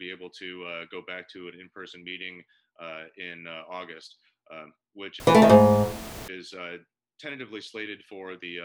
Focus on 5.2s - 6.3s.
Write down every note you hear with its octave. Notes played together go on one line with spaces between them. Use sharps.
E3
A3
D#3
G#2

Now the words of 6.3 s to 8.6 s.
is uh, tentatively slated for the